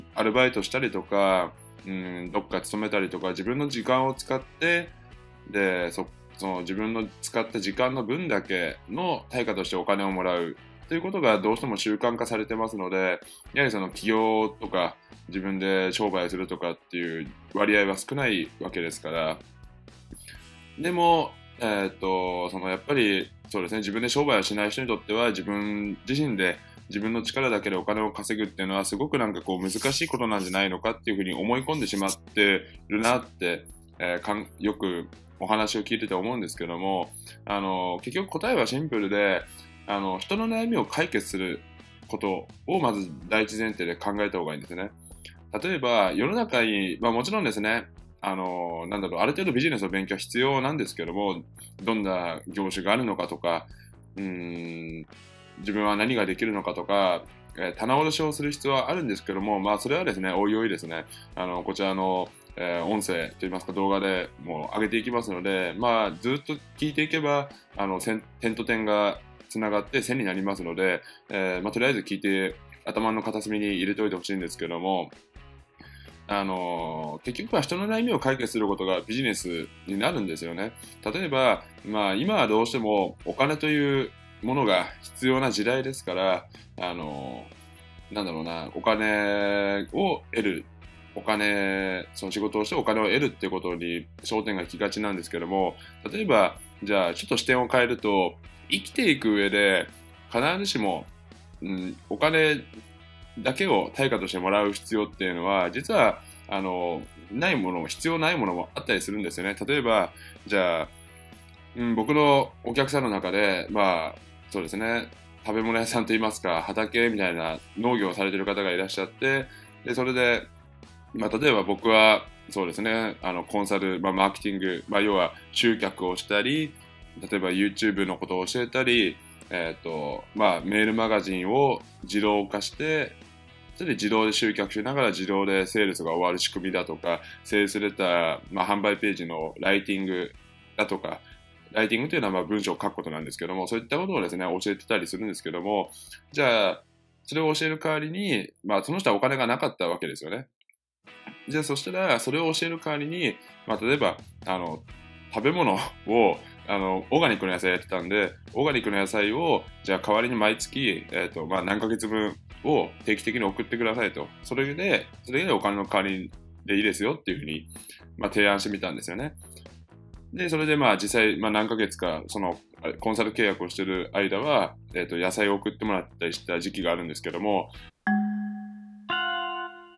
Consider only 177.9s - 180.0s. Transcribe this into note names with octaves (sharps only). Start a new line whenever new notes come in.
G#3
F4 F5 F#5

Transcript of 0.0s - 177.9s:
アルバイトしたりとか、うん、どっか勤めたりとか、自分の時間を使って、で、そその自分の使った時間の分だけの対価としてお金をもらうということがどうしても習慣化されてますので、やはりその起業とか自分で商売するとかっていう割合は少ないわけですから、でも、えーっと、そのやっぱりそうですね、自分で商売をしない人にとっては自分自身で自分の力だけでお金を稼ぐっていうのはすごくなんかこう難しいことなんじゃないのかっていうふうに思い込んでしまってるなって、えーかんよくお話を聞いてて思うんですけども、あの、結局答えはシンプルで、あの、人の悩みを解決することをまず第一前提で考えた方がいいんですね。例えば、世の中に、まあもちろんですね、あの、なんだろう、ある程度ビジネスの勉強は必要なんですけども、どんな業種があるのかとか、うん、自分は何ができるのかとか、えー棚卸しをする必要はあるんですけども、まあそれはですね、おいおいですね、あの、こちらの、えー音声といいますか動画でもう上げていきますので、まあずっと聞いていけば、あの、点と点がつながって線になりますので、えーまあとりあえず聞いて頭の片隅に入れておいてほしいんですけども、あの結局は人の悩みを解決することがビジネスになるんですよね。例えば、まあ今はどうしてもお金というものが必要な時代ですから、あのなんだろうな、お金を得る、お金、その仕事をしてお金を得るってことに焦点が行きがちなんですけども、例えば、じゃあちょっと視点を変えると、生きていく上で必ずしも、うん、お金だけを対価としてもらう必要っていうのは、実は、あの、ないものも、必要ないものもあったりするんですよね。例えば、じゃあ、うん、僕のお客さんの中で、まあ、そうですね、食べ物屋さんといいますか、畑みたいな農業をされてる方がいらっしゃって、で、それで、まあ、例えば僕は、そうですね、あの、コンサル、まあ、マーケティング、まあ、要は集客をしたり、例えば YouTube のことを教えたり、えっ、と、まあ、メールマガジンを自動化して、それで自動で集客しながら自動でセールスが終わる仕組みだとか、セールスレター、まあ、販売ページのライティングだとか、ライティングというのはまあ文章を書くことなんですけども、そういったことをですね、教えてたりするんですけども、じゃあ、それを教える代わりに、まあ、その人はお金がなかったわけですよね。じゃあ、そしたら、それを教える代わりに、まあ、例えば、あの、食べ物を、あの、オーガニックの野菜やってたんで、オーガニックの野菜を、じゃあ代わりに毎月、えっ、と、まあ、何ヶ月分を定期的に送ってくださいと。それで、それでお金の代わりでいいですよっていうふうに、まあ、提案してみたんですよね。で、それでまあ実際、まあ何ヶ月か、その、コンサル契約をしてる間は、えっ、と、野菜を送ってもらったりした時期があるんですけども、